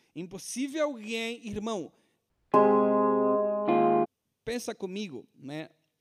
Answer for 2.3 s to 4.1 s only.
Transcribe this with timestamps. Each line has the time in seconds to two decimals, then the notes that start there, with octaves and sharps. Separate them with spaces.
2.54 C3 G#3
3.68 D#2 F4